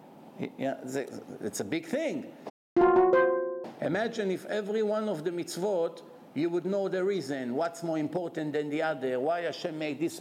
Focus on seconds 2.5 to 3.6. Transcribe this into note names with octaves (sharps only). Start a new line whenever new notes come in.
F4
F#4
F#4
C5